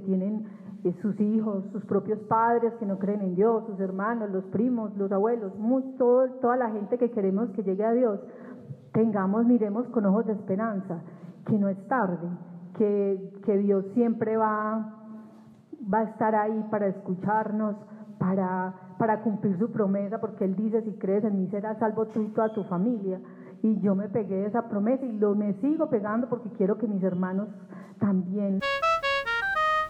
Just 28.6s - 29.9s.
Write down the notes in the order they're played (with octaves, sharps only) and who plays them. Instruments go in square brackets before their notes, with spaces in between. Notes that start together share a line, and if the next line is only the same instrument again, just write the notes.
[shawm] C#5
E5
C#5
A#4
G5
D#5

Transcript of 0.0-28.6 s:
tienen eh, sus hijos, sus propios padres que no creen en Dios, sus hermanos, los primos, los abuelos, todo, toda la gente que queremos que llegue a Dios. Tengamos, miremos con ojos de esperanza, que no es tarde, que, que Dios siempre va, va a estar ahí para escucharnos, para para cumplir su promesa, porque Él dice, si crees en mí serás salvo tú y toda tu familia. Y yo me pegué esa promesa y lo me sigo pegando porque quiero que mis hermanos también